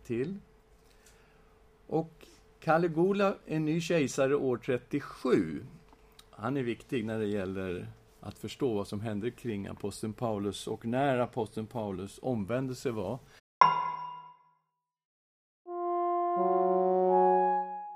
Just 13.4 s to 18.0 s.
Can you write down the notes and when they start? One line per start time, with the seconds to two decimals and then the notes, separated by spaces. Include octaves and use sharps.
13.61 B5
15.68 F4
16.38 F#3
17.10 G#5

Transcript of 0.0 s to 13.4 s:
till. Och Caligula är ny kejsare år 37. Han är viktig när det gäller att förstå vad som hände kring aposteln Paulus och när aposteln Paulus omvändelse var.